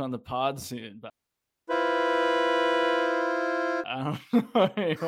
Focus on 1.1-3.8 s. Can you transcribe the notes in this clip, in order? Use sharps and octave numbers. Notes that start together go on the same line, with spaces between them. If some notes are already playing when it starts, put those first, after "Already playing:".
E4 F4 B4 C5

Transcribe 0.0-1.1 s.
on the pod soon, but